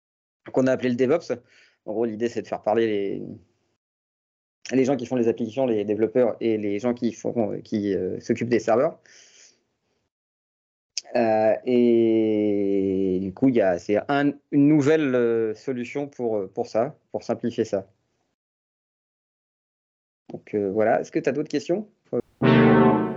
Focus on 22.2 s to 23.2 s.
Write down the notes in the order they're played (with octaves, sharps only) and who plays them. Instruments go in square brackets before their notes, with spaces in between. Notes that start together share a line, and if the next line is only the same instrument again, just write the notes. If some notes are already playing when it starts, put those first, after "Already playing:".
[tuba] D#2 [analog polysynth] C3 F#3 A3